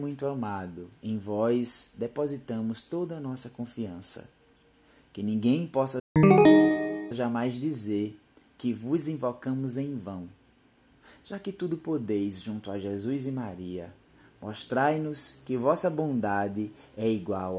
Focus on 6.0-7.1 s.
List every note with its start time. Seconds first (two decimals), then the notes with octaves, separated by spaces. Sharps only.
6.16 D#3
6.23 G3
6.30 F#4
6.38 G#4
6.45 D#4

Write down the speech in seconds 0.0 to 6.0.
muito amado, em vós depositamos toda a nossa confiança. Que ninguém possa